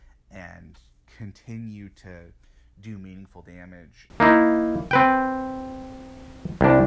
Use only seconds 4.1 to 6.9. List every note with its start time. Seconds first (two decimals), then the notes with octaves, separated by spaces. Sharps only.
4.20 A#3 D#4 E4
4.91 C4 B4 G5
6.61 C2 D4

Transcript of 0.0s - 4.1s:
and continue to do meaningful damage.